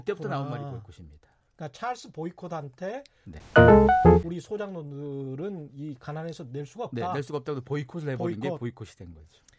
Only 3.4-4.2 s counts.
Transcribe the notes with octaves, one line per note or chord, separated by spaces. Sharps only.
E2 A#2 F4 A#4 D#5 F#6
C2 G#3 A4
F#5
E2 F3 G#4 A4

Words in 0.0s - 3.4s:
그때부터 나온 말이 보이콧입니다. 그러니까 찰스 보이콧한테 네.